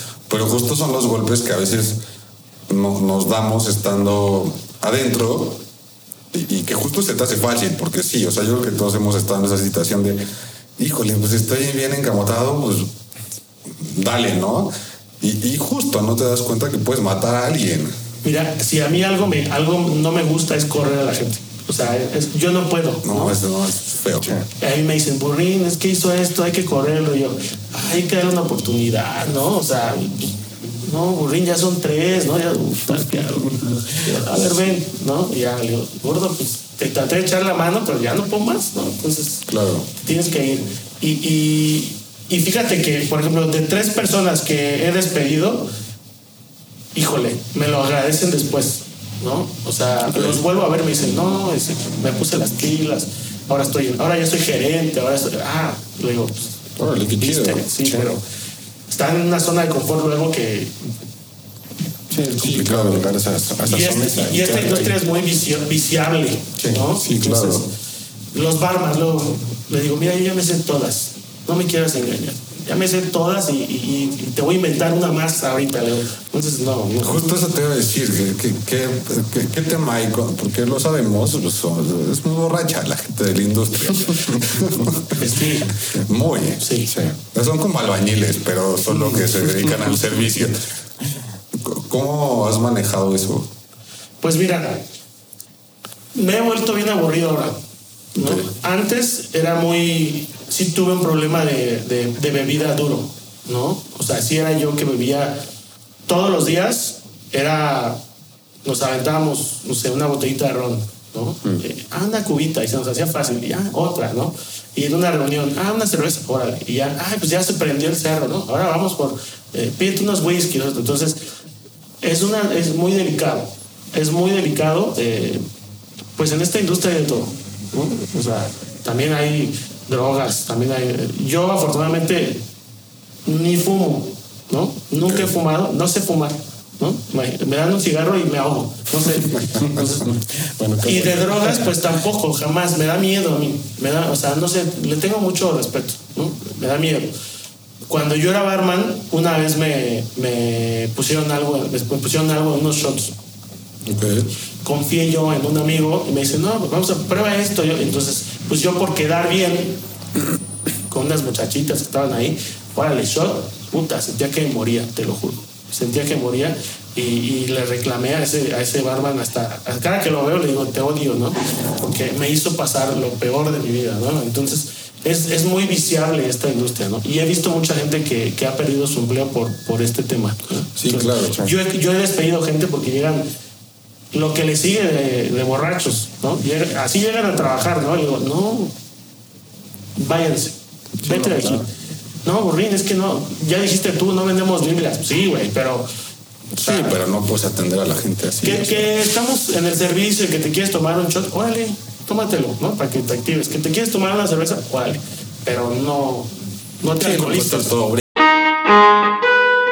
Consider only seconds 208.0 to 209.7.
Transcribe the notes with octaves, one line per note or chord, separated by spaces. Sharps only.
D#4
G#3
B4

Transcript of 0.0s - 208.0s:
pero justo son los golpes que a veces no- nos damos estando adentro y, y que justo se te hace fácil, porque sí, o sea, yo creo que todos hemos estado en esa situación de, híjole, pues estoy bien encamotado, pues dale, ¿no? Y, y justo no te das cuenta que puedes matar a alguien. Mira, si a mí algo, me, algo no me gusta es correr a la gente. O sea, es- yo no puedo. No, ¿no? eso no es feo. A mí me dicen, burrín, es que hizo esto, hay que correrlo. Y yo, hay que darle una oportunidad, ¿no? O sea, no, burrín, ya son tres, ¿no? Ya, puta, ¿qué hago? A ver, ven, ¿no? Y ya, le digo, gordo, pues te traté de echar la mano, pero ya no puedo más, ¿no? Entonces, Claro. tienes que ir. Y, y, y fíjate que, por ejemplo, de tres personas que he despedido, híjole, me lo agradecen después, ¿no? O sea, los vuelvo a ver, me dicen, no, es- me puse las pilas, ahora estoy, ahora ya soy gerente, ahora soy, ah, le digo, pues, Órale, qué chido. sí, pero están en una zona de confort luego que Sí, es complicado llegar a esa, y, este- y esta industria es muy vicio- viciable, ¿no? sí, claro. los barman, luego le digo, mira, yo ya me sé todas, no me quieras engañar. Ya me sé todas y, y- y te voy a inventar una más ahorita. le digo. Entonces, no, no. Justo eso te iba a decir, ¿qué, qué, qué- qué tema hay? Porque lo sabemos, es muy borracha la gente de la industria. Sí. Muy. Sí. Son como albañiles, pero solo que se dedican al servicio. ¿Cómo has manejado eso? Pues mira, me he vuelto bien aburrido ahora. Antes era muy. Sí tuve un problema de, de- de bebida duro, ¿no? O sea, sí era yo que bebía todos los días. Era. Nos aventábamos, no sé, una botellita de ron, ¿no? Eh, ah, una cubita y se nos hacía fácil. Y ya, otra, ¿no? Y en una reunión, ah, una cerveza, órale. Y ya, ay, pues ya se prendió el cerro, ¿no? Ahora vamos por. Eh, pídete unos whisky, ¿no? Entonces, es, una, es muy delicado. Es muy delicado. eh, pues en esta industria de todo. ¿no? O sea, también hay drogas, también hay. Yo, afortunadamente, ni fumo, ¿no? Nunca he fumado, no sé fumar, ¿no? Me, dan un cigarro y me ahogo. No sé. Entonces, Bueno, qué y de drogas, pues tampoco, jamás. Me da miedo a mí. Me da, o sea, no sé, le tengo mucho respeto, ¿no? Me da miedo. Cuando yo era barman, una vez me, me pusieron algo, me pusieron algo, unos shots. Ok. Confié yo en un amigo y me dice, no, pues vamos a prueba esto. Yo, entonces, pues yo por quedar bien con unas muchachitas que estaban ahí, órale, shot, puta, sentía que moría, te lo juro. Sentía que moría y, y le reclamé a ese, a ese barman hasta, cada que lo veo le digo, te odio, ¿no? Porque me hizo pasar lo peor de mi vida, ¿no? Entonces, es, es muy viciable esta industria, ¿no? Y he visto mucha gente que, que ha perdido su empleo por, por este tema. ¿no? Sí, Entonces, claro. Yo he, yo he despedido gente porque llegan lo que le sigue de, de borrachos, ¿no? Llega- así llegan a trabajar, ¿no? Y digo, no, váyanse, vete de aquí. No, Burrín, es que no, ya dijiste tú, no vendemos Biblias. Sí, güey, pero Sí, pero no puedes atender a la gente así. que estamos en el servicio y que te quieres tomar un shot, órale, tómatelo, ¿no? Para que te actives. Que te quieres tomar una cerveza, órale, pero no, no te.